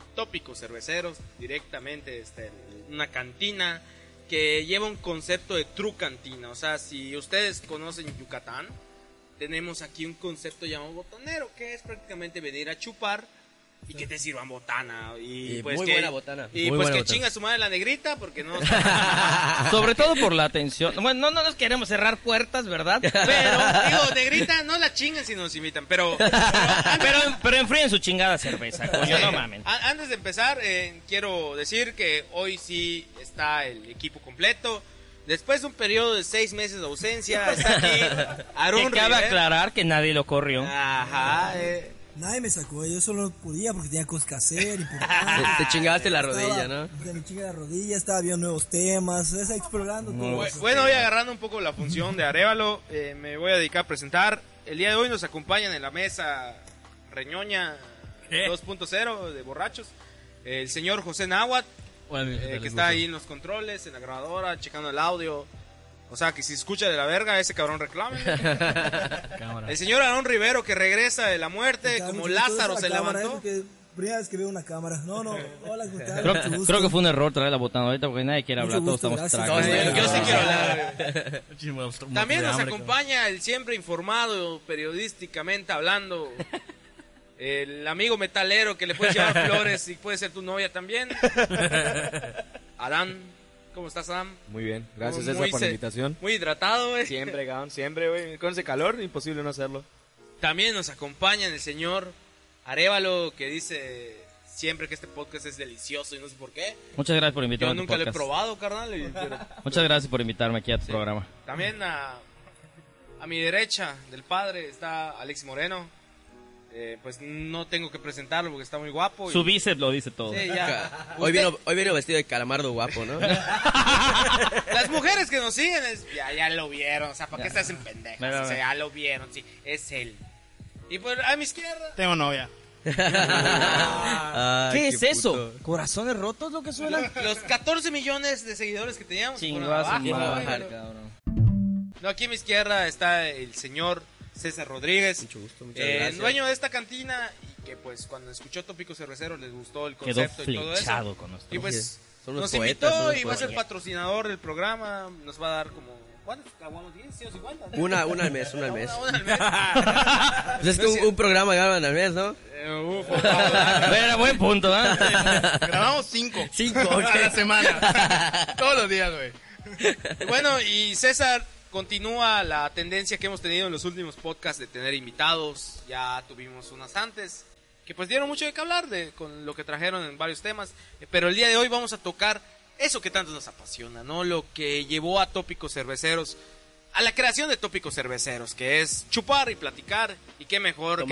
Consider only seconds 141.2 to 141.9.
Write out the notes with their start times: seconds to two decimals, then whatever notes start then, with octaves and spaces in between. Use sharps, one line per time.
141.27 A3
141.37 A2
141.47 G3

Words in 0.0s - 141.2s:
tópicos cerveceros directamente desde una cantina que lleva un concepto de true cantina. O sea, si ustedes conocen Yucatán, tenemos aquí un concepto llamado botanero, que es prácticamente venir a chupar y que te sirvan botana. Y, Y pues muy que, buena botana. Y Muy pues que botana. chinga su madre la negrita, porque no... Sobre todo por la atención. Bueno, no, no nos queremos cerrar puertas, ¿verdad? Pero, Digo, negrita, no la chinguen si nos invitan, pero... pero, pero enfríen su chingada cerveza, coño, no mamen. Antes de empezar, eh, quiero decir que hoy sí está el equipo completo. Después de un periodo de seis meses de ausencia, está aquí Aaron Que cabe aclarar que nadie lo corrió. Ajá, eh, Nadie me sacó, yo solo no podía porque tenía cosas que hacer. Te, importantes. te chingaste la Estaba- rodilla, ¿no? de mi chinga la rodilla, estaba viendo nuevos temas, estaba explorando todo. bu- bueno, voy agarrando un poco la función de Arevalo. eh, me voy a dedicar a presentar. El día de hoy nos acompañan en la mesa Reñoña 2.0 de borrachos. El señor José Nahuatl, eh, que está ahí en los controles, en la grabadora, checando el audio. O sea, que si escucha de la verga, ese cabrón reclame. El señor Aarón Rivero, que regresa de la muerte, como Lázaro se cámara, levantó. Porque primera vez que veo una cámara. No, no, hola. Creo, creo que fue un error traer la botana ahorita porque nadie quiere hablar, todos estamos tragando. Yo sí quiero hablar. También nos acompaña el siempre informado periodísticamente hablando. El amigo metalero que le puedes llevar flores y puede ser tu novia también. Adán, ¿cómo estás, Adán? Muy bien, gracias César por la invitación. Muy hidratado, güey. Siempre, cabrón, siempre, güey. Con ese calor, imposible no hacerlo. También nos acompaña el señor Arevalo que dice siempre que este podcast es delicioso y no sé por qué. Muchas gracias por invitarme Yo a tu nunca lo he probado, carnal. y- pero- Muchas gracias por invitarme aquí a tu programa. También a, a mi derecha del padre está Alex Moreno. Eh, pues no tengo que presentarlo porque está muy guapo. y- Su bíceps lo dice todo. Sí, ya. Hoy vino, hoy vino vestido de calamardo guapo, ¿no? Las mujeres que nos siguen es- ya, ya lo vieron. O sea, ¿para qué estás en pendejas? O sea, ya lo vieron, sí. Es él. Y pues a mi izquierda. Tengo novia. Ay, ¿Qué es eso? ¿Corazones rotos lo que suena? Los 14 millones de seguidores que teníamos. cabrón.